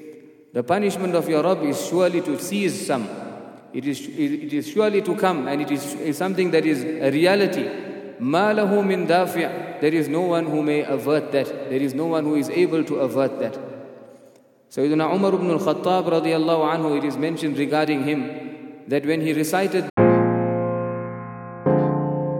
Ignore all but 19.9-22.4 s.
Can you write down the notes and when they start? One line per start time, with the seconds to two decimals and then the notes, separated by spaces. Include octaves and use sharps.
19.97 A#2 F3 G#3 C4
21.66 D3 F3 G#3 C4